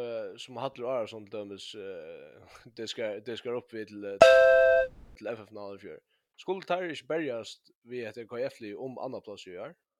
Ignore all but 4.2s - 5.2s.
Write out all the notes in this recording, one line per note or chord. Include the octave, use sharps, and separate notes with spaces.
C5 E5